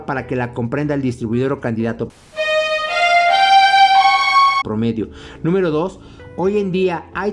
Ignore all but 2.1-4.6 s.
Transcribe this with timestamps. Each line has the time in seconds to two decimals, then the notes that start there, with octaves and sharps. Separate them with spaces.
2.37 D#5
2.91 F5
3.31 G5
3.98 C#6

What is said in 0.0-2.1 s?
para que la comprenda el distribuidor o candidato